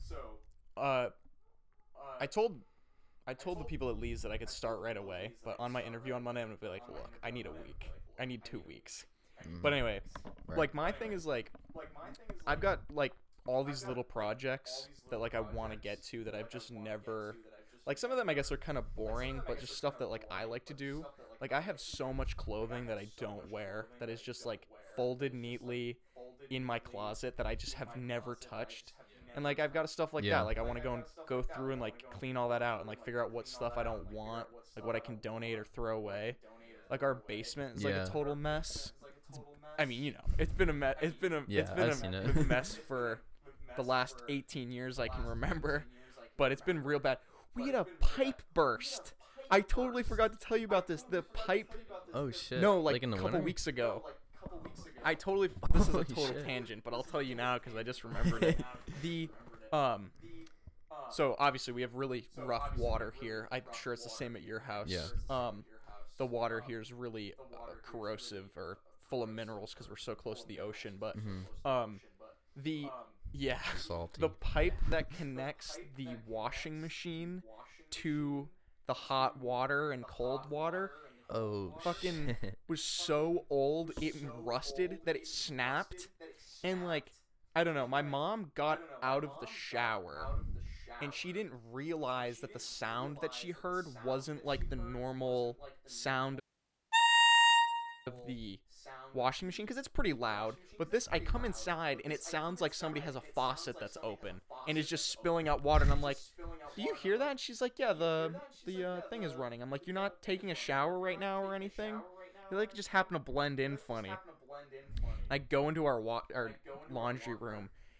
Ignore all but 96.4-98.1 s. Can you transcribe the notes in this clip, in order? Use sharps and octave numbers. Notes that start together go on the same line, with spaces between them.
A#5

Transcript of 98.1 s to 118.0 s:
of the washing machine because it's pretty loud. But this, I come inside and it sounds like somebody has a faucet that's open and is just spilling out water. And I'm like, "Do you hear that?" And she's like, "Yeah, the the uh, thing is running." I'm like, "You're not taking a shower right now or anything?" They like just happen to blend in funny. I go into our wa- our laundry room,